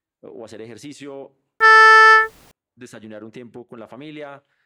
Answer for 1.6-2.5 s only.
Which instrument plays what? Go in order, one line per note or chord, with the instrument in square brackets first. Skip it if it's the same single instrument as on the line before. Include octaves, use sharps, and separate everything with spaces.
[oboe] A4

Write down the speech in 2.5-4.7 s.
desayunar un tiempo con la familia,